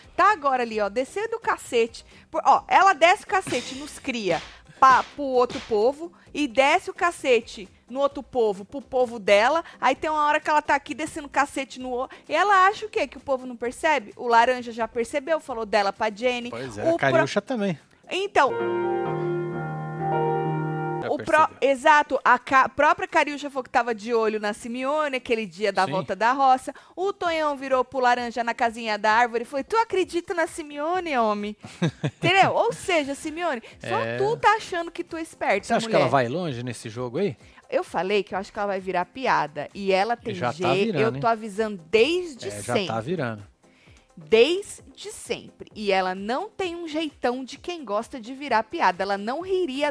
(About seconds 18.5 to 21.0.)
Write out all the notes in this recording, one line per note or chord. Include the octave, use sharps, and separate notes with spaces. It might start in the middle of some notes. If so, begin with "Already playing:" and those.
Already playing: A#1 A#2 A#4 C5
G3 F4
G4
D#2 F4
D#2
D#2 G4
A#4
G4
D#3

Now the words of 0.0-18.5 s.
Tá agora ali, ó, descendo o cacete. Por- ó, ela desce o cacete, nos cria pra, pro outro povo e desce o cacete no outro povo, pro povo dela. Aí tem uma hora que ela tá aqui descendo o cacete no outro. E ela acha o quê? Que o povo não percebe? O Laranja já percebeu, falou dela pra Jenny. Pois é, o a Cariúcha também. Então,